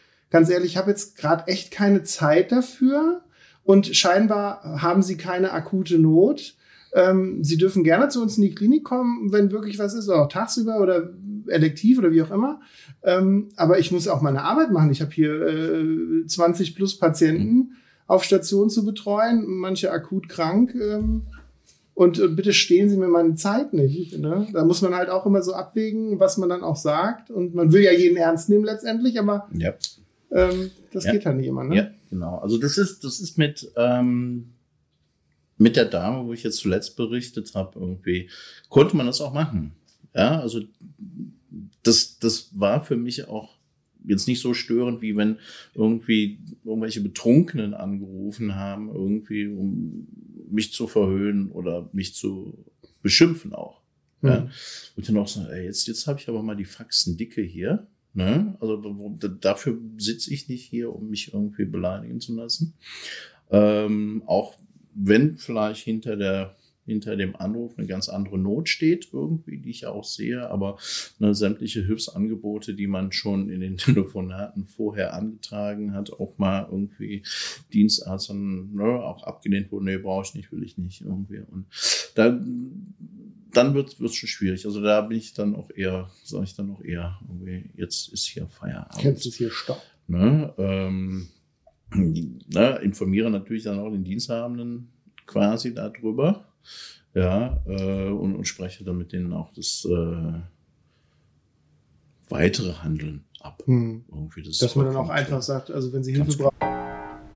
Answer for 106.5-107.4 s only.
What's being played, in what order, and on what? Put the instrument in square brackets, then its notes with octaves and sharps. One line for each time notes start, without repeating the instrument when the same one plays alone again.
[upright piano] B1 G#4 C#5 G5 A#5 B6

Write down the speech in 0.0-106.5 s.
ganz ehrlich, ich habe jetzt gerade echt keine Zeit dafür und scheinbar haben sie keine akute Not. Ähm, sie dürfen gerne zu uns in die Klinik kommen, wenn wirklich was ist, oder auch tagsüber oder elektiv oder wie auch immer. Ähm, aber ich muss auch meine Arbeit machen. Ich habe hier äh, 20 plus Patienten auf Station zu betreuen, manche akut krank. Ähm, und, und, bitte stehen Sie mir meine Zeit nicht. Ne? Da muss man halt auch immer so abwägen, was man dann auch sagt. Und man will ja jeden ernst nehmen letztendlich, aber ja. Ähm, das ja. geht halt nicht immer, ne? Ja, genau. Also das ist, das ist mit, ähm, mit der Dame, wo ich jetzt zuletzt berichtet habe, irgendwie, konnte man das auch machen. Ja, also das, das war für mich auch jetzt nicht so störend, wie wenn irgendwie irgendwelche Betrunkenen angerufen haben, irgendwie, um mich zu verhöhnen oder mich zu beschimpfen auch. Mhm. Ja. Und dann auch so, ey, jetzt, jetzt habe ich aber mal die Faxen dicke hier. Ne? Also dafür sitze ich nicht hier, um mich irgendwie beleidigen zu lassen. Ähm, auch wenn vielleicht hinter der hinter dem Anruf eine ganz andere Not steht, irgendwie, die ich auch sehe, aber ne, sämtliche Hilfsangebote, die man schon in den Telefonaten vorher angetragen hat, auch mal irgendwie Dienstarzt ne, auch abgelehnt wurde, nee, brauche ich nicht, will ich nicht irgendwie. Und dann, dann wird es schon schwierig. Also da bin ich dann auch eher, sage ich dann auch eher, irgendwie, jetzt ist hier Feierabend. Jetzt ist hier Stopp. Ne, ähm, ne, informiere natürlich dann auch den Diensthabenden quasi darüber. Ja, äh, und, und spreche dann mit denen auch das äh, weitere Handeln ab. Hm. Irgendwie das Dass man dann auch einfach sagt, also wenn Sie Hilfe klar.